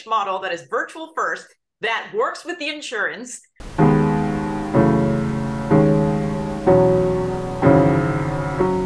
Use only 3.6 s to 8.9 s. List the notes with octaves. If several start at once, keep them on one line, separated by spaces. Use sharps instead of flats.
D#2 D#3 G#3 B3
F#2 C#3 E3 A3
D#2 D#3 G#3 C#4
E2 B2 F#3 C#4 F#4
G#1 F#2 C#3 E3
F#3 C#4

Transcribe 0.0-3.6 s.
model that is virtual first, that works with the insurance,